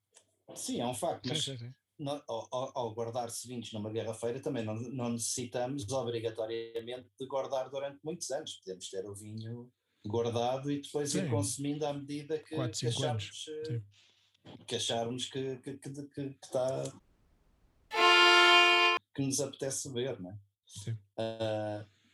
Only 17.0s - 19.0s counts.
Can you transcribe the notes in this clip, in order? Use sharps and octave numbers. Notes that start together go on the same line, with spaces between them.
F4 A4